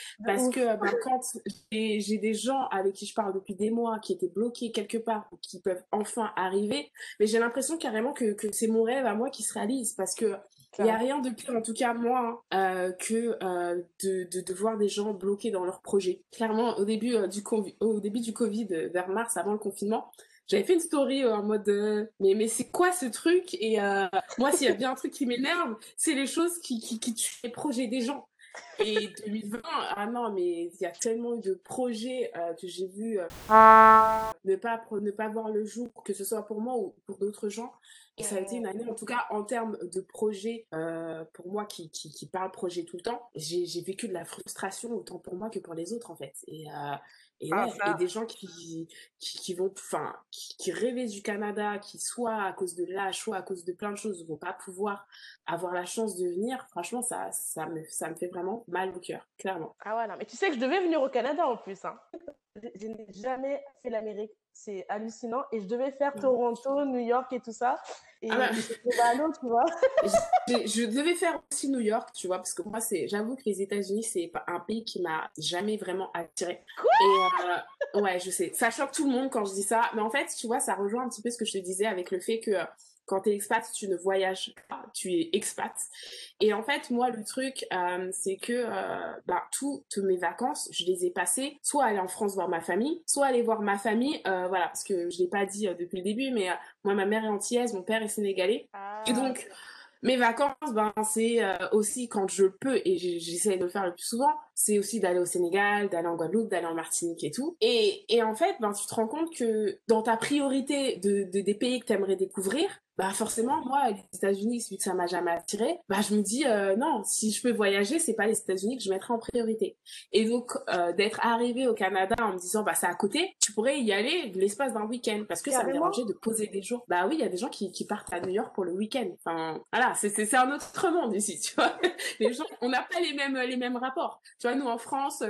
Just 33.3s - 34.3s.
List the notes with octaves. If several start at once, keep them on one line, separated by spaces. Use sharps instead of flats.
A3